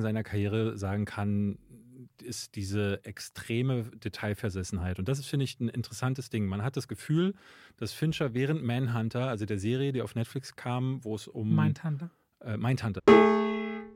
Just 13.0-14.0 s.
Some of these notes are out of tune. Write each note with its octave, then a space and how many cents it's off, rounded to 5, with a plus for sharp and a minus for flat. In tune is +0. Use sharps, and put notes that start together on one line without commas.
A3 +0 G#4 -30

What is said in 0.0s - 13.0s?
seiner Karriere sagen kann, ist diese extreme Detailversessenheit. Und das ist, finde ich, ein interessantes Ding. Man hat das Gefühl, dass Fincher während Manhunter, also der Serie, die auf Netflix kam, wo es um. Mindhunter. Äh, Mindhunter,